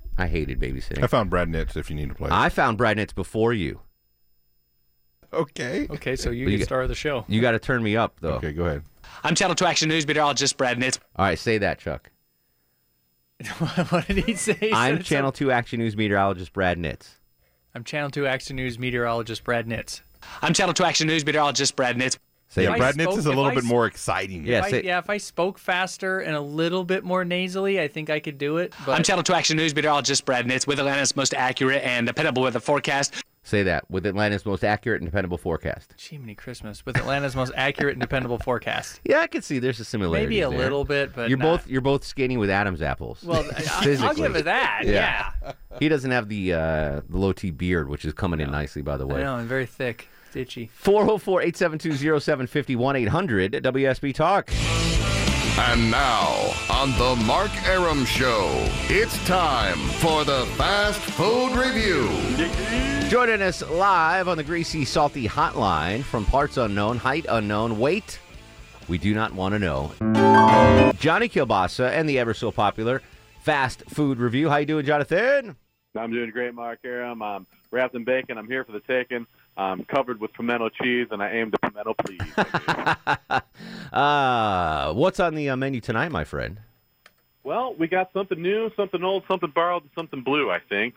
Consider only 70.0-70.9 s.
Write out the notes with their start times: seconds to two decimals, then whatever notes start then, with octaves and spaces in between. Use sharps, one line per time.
70.01 A2
70.15 C#4 G4 A4 A5
70.34 G3 E4 C#6 G6
70.48 B1 G#2 C3 A#3 C#5
70.61 C2 F#2 A#3 C6
70.76 C#3 D4 E4 G#4 D#5 D#7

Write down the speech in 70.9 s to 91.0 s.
Johnny Kilbasa and the ever so popular Fast Food Review. How you doing, Jonathan? I'm doing great, Mark Arum. I'm wrapped in bacon. I'm here for the taking. I'm covered with pimento cheese, and I aim to pimento please. Uh, what's on the uh, menu tonight, my friend? well, we got something new, something old, something borrowed, and something blue, I think.